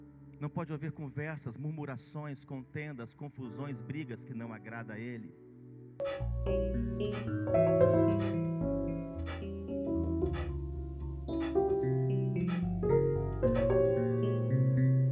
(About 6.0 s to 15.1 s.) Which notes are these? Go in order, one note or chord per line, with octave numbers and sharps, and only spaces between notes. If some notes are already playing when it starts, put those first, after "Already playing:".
Already playing: C#5
A#1
G3 C#5
A#2
G#3
G#2
C#5
E3 E5
C#5
G#2 C5
E4
G3
E3
G1 C#4
E3
E2
G3
G3 C#4
E4
E2
E4
C#2 F4
C#2
C#2
C#2
C#4 E4
F4 G4
G4
C3
G3
F3
G1
G#4
C#3 A#4
G1
A#2 C5
C#5
G4 C#5
A#2
G#3
C3
C3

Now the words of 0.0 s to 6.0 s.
não pode haver conversas, murmurações, contendas, confusões, brigas que não agrada a Ele.